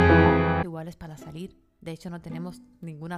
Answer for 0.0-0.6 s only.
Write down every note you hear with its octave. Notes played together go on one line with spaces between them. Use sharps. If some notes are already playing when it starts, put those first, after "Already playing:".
Already playing: F2 G#4
E3
F2